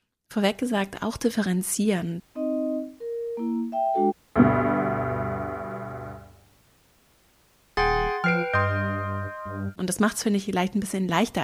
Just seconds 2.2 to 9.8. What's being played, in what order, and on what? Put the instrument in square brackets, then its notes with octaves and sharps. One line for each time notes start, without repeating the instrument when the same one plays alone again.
[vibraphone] C4 D#4 D#5
A#4
A#3 E4
E5 G5
G#3 D4 F#4 A4 G5
[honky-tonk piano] D2 G2 B2
[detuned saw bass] D#1 [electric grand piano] G#4 G5 [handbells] F#5 C6 A6
[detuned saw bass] F3 [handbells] B4 G5 [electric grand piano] F6 C7 D7
[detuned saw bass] G2 [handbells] D#5 [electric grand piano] C6 D#6 G6
[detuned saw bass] G2